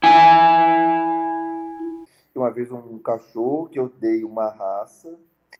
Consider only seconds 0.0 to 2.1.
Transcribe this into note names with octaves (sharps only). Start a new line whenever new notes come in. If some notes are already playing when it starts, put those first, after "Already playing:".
E4 G#5